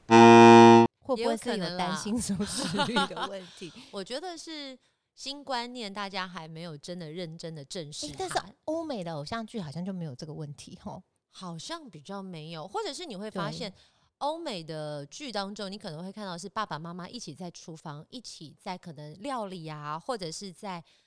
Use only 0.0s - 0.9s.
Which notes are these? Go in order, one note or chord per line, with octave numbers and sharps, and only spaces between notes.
A#2